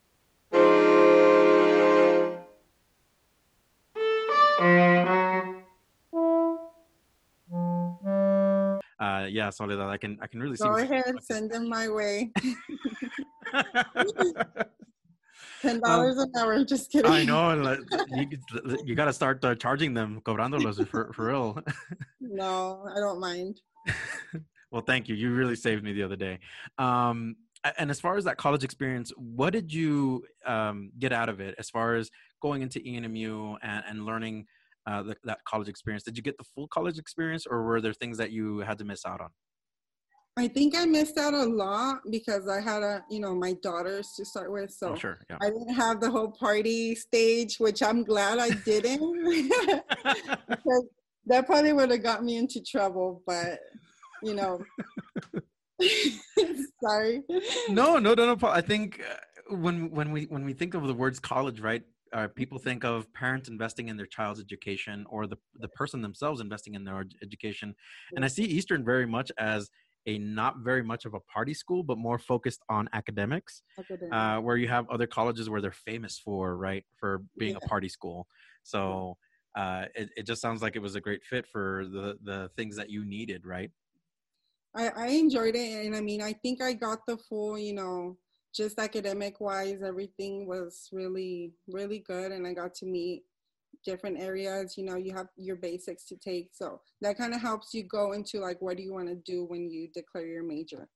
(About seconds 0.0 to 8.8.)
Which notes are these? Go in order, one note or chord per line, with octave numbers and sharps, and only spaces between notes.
F3 G#3 C4 D4 D#4 F4
A4
D5
F3
F#3
E4
F3
G3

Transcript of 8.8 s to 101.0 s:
uh, yeah, Soledad, I can I can really see. Go ahead, send them my way. Ten dollars an hour. Just kidding. Um, I know. like, You, you got to start uh, charging them, cobrándolos for for real. No, I don't mind. Well, thank you. You really saved me the other day. Um, and as far as that college experience, what did you um, get out of it as far as going into ENMU and, and learning uh, the, that college experience. Did you get the full college experience, or were there things that you had to miss out on? I think I missed out a lot because I had a, you know, my daughters to start with. So oh, sure, yeah. I didn't have the whole party stage, which I'm glad I didn't. because that probably would have got me into trouble, but you know. Sorry. No, no, no, no. I think uh, when when we when we think of the words college, right? Uh, people think of parents investing in their child's education or the the person themselves investing in their education, and I see Eastern very much as a not very much of a party school, but more focused on academics, Academic. uh, where you have other colleges where they're famous for, right, for being yeah. a party school. So uh, it, it just sounds like it was a great fit for the, the things that you needed, right? I, I enjoyed it. And I mean, I think I got the full, you know, just academic wise, everything was really, really good. And I got to meet different areas you know you have your basics to take so that kind of helps you go into like what do you want to do when you declare your major